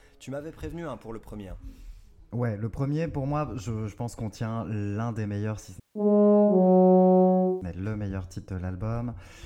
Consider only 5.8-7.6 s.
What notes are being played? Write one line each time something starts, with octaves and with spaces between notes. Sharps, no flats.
G#3
F#3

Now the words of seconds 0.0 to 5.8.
Tu m'avais prévenu hein, pour le premier. hein. Ouais, le premier, pour moi, je, je pense qu'on tient l'un des meilleurs, si ce